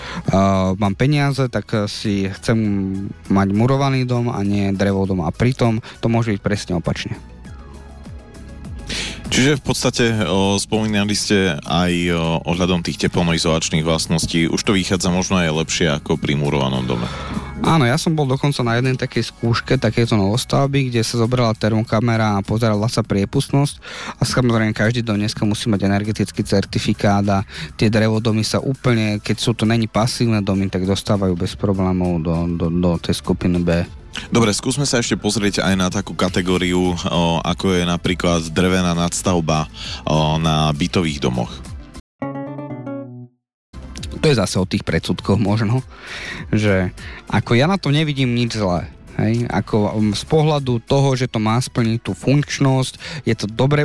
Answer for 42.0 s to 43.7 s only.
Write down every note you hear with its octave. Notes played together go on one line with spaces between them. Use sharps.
C#3 C#4
C#4
C#3 D4
D4
B2 D4
C#4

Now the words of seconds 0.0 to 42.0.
Uh, mám peniaze, tak si chcem mať murovaný dom a nie drevou dom. A pritom to môže byť presne opačne. Čiže v podstate o, spomínali ste aj o, ohľadom tých teplnoizolačných vlastností. Už to vychádza možno aj lepšie ako pri murovanom dome. Áno, ja som bol dokonca na jednej takej skúške, takéto novostavby, kde sa zobrala termokamera a pozerala sa priepustnosť a samozrejme každý dom dneska musí mať energetický certifikát a tie drevodomy sa úplne, keď sú to není pasívne domy, tak dostávajú bez problémov do, do, do tej skupiny B. Dobre, skúsme sa ešte pozrieť aj na takú kategóriu, o, ako je napríklad drevená nadstavba o, na bytových domoch.